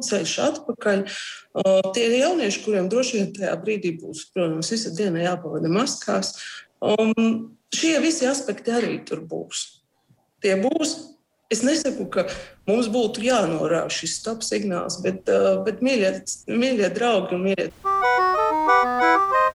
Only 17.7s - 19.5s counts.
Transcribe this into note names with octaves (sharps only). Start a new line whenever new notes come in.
G4
B4 F#5
F#4
A4 D#5
D#4
G4 B4 F#5
B3
E4 B4 F#5
G4
C5 D#5